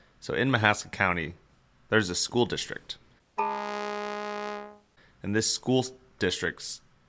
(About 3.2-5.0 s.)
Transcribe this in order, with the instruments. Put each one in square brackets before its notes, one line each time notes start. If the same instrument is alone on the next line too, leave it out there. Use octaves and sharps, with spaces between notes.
[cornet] G#3 [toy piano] G#4 A5 B5